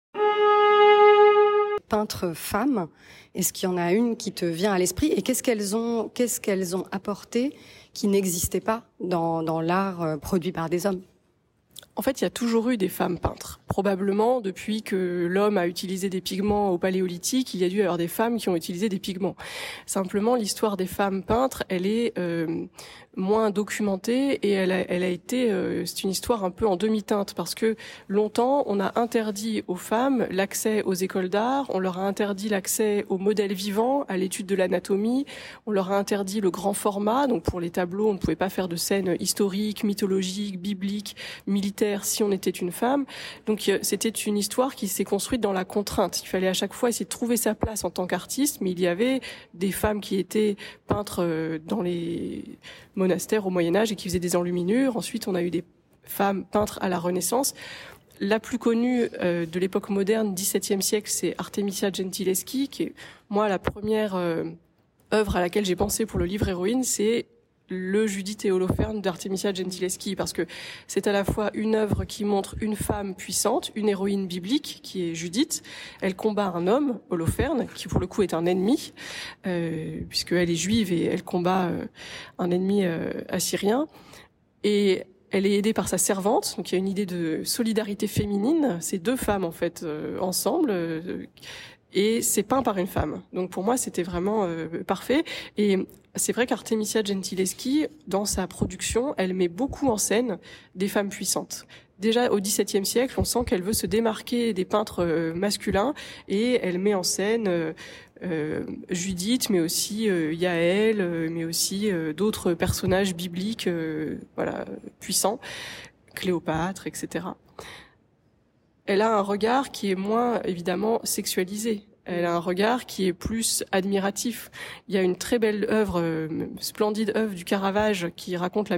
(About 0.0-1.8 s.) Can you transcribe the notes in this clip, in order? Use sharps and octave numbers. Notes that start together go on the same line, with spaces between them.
G#4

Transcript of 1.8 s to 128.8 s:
peintres femmes? Est-ce qu'il y en a une qui te vient à l'esprit? Et qu'est-ce qu'elles ont, qu'est-ce qu'elles ont apporté qui n'existait pas dans, dans l'art euh, produit par des hommes? En fait, il y a toujours eu des femmes peintres. Probablement, depuis que l'homme a utilisé des pigments au paléolithique, il y a dû y avoir des femmes qui ont utilisé des pigments. Simplement, l'histoire des femmes peintres, elle est euh, moins documentée et elle a, elle a été, euh, c'est une histoire un peu en demi-teinte parce que longtemps, on a interdit aux femmes l'accès aux écoles d'art, on leur a interdit l'accès aux modèles vivants, à l'étude de l'anatomie, on leur a interdit le grand format. Donc pour les tableaux, on ne pouvait pas faire de scènes historiques, mythologiques, bibliques, militaires si on était une femme. Donc Donc c'était une histoire qui s'est construite dans la contrainte. Il fallait à chaque fois essayer de trouver sa place en tant qu'artiste, mais il y avait des femmes qui étaient peintres dans les monastères au Moyen Âge et qui faisaient des enluminures. Ensuite, on a eu des femmes peintres à la Renaissance. La plus connue euh, de l'époque moderne, 17e siècle, c'est Artemisia Gentileschi, qui est moi la première euh, œuvre à laquelle j'ai pensé pour le livre Héroïne, c'est le Judith et Holoferne d'Artemisia Gentileschi, parce que c'est à la fois une œuvre qui montre une femme puissante, une héroïne biblique qui est Judith. Elle combat un homme, Holoferne, qui pour le coup est un ennemi, euh, puisqu'elle est juive et elle combat euh, un ennemi assyrien. Et elle est aidée par sa servante, donc il y a une idée de solidarité féminine. C'est deux femmes en fait euh, ensemble, euh, et c'est peint par une femme. Donc pour moi, c'était vraiment euh, parfait. Et c'est vrai qu'Artemisia Gentileschi, dans sa production, elle met beaucoup en scène des femmes puissantes. Déjà au XVIIe siècle, on sent qu'elle veut se démarquer des peintres euh, masculins et elle met en scène euh, Judith, mais aussi Yaël, mais aussi d'autres personnages bibliques, voilà, puissants, Cléopâtre, etc elle a un regard qui est moins évidemment sexualisé. Elle a un regard qui est plus admiratif. Il y a une très belle œuvre, euh, splendide œuvre du Caravage qui raconte la